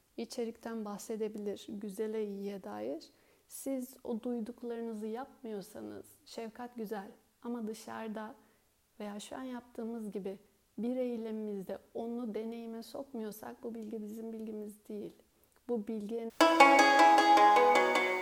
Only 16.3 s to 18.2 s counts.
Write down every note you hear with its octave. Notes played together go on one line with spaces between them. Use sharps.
E4
C#4
G#4
E4
G#4
G#3
B3
F#3
F#3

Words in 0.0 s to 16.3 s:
içerikten bahsedebilir, güzele iyiye dair. Siz o duyduklarınızı yapmıyorsanız, şefkat güzel ama dışarıda veya şu an yaptığımız gibi bir eylemimizde onu deneyime sokmuyorsak bu bilgi bizim bilgimiz değil. Bu bilgi en